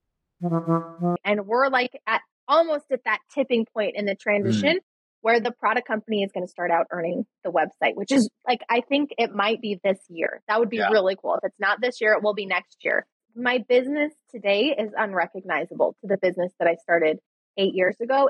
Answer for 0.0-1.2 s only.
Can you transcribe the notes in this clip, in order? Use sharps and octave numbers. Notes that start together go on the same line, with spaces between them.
F3
E3
E3
F3